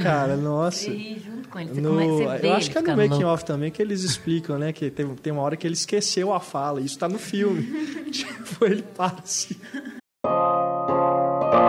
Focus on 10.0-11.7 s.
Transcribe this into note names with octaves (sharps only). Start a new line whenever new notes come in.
C#3 F3 D#5
C#3 F3
D#5
A#2 F3 D5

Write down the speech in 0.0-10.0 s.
cara, nossa. Você ri junto com ele. Você, No- come- você eu acho que é no making off também que eles explicam, né? Que tem, tem uma hora que ele esqueceu a fala. Isso tá no filme. tipo, ele para assim.